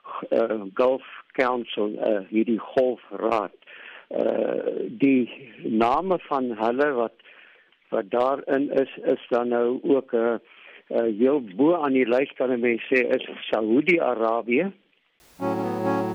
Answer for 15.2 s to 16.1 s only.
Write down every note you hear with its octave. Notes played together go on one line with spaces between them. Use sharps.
A2 F#3 C#4
C#4
B3
C#4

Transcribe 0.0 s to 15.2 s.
uh, Gulf Council uh, hierdie golfraad. uh die name van hulle wat wat daarin is is dan nou ook 'n uh, uh, heel bo aan die lys kan mense sê is Saudi-Arabië,